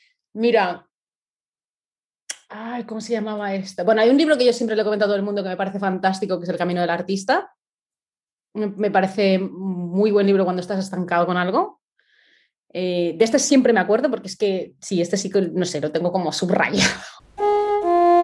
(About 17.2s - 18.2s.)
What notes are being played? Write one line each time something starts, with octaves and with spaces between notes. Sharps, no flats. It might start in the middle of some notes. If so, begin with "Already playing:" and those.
G#4
F4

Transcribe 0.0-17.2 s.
Mira, ay, ¿cómo se llamaba esto? Bueno, hay un libro que yo siempre le he comentado a todo el mundo que me parece fantástico, que es El Camino del Artista me parece muy buen libro cuando estás estancado con algo. Eh, de este siempre me acuerdo porque es que, sí, este sí que, no sé, lo tengo como subrayado